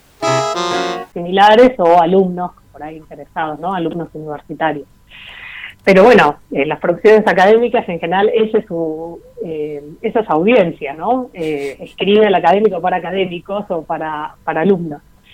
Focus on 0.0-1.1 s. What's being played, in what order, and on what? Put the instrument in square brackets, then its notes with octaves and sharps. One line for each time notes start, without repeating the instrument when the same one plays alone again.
[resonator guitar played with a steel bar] C3 E4 [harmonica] G#4 E5
[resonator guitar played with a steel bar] A#3
[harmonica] F3 F#3
[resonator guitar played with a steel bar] A#3 C#4 F#4